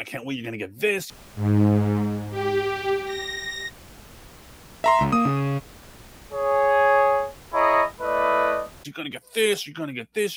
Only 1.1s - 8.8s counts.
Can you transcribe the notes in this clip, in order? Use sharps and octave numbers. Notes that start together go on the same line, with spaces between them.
G#2
G4
A#6
E5 A#5 C6
C#2
A#3 D#6
C#3
G#4 C#5
E4 G#4 C#5 D#5 A#5 B5
A3 E4 B4 D5 D#5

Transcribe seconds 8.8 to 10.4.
You're gonna get this. You're gonna get this.